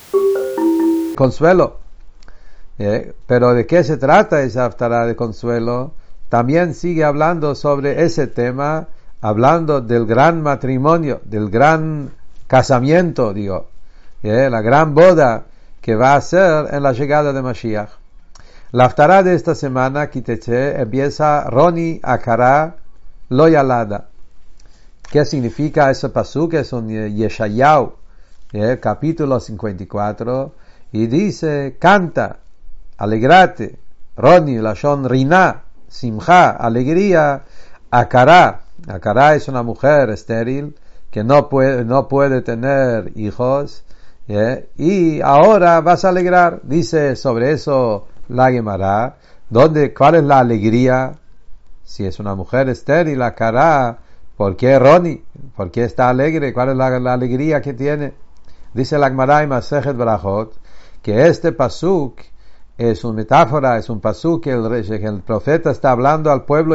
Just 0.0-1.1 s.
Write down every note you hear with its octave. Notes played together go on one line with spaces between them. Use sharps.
G4
C5
E4
E4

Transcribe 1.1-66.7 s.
consuelo. Eh, pero de qué se trata ese aftará de consuelo? También sigue hablando sobre ese tema, hablando del gran matrimonio, del gran casamiento, digo, eh, la gran boda que va a ser en la llegada de Mashiach. La aftará de esta semana, Kiteche, empieza Roni Akara Loyalada. ¿Qué significa ese pasuk? Es un Yeshayahu eh, capítulo 54, y dice, canta, alegrate, Roni, Lashon Rina, Simcha, alegría, Akara, Akara es una mujer estéril que no puede, no puede tener hijos, eh, y ahora vas a alegrar, dice sobre eso la Gemara, ¿dónde, cuál es la alegría? Si es una mujer estéril, Akara, ¿por qué Roni? ¿Por qué está alegre? ¿Cuál es la alegría que tiene? Dice el Agmaray Masejet Brachot que este pasuk es una metáfora, es un pasuk que el, el profeta está hablando al pueblo